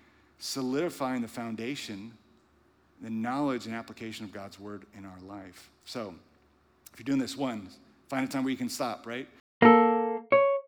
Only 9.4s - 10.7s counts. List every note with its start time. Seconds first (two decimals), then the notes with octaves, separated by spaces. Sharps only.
9.62 A#3 A4
10.32 C#5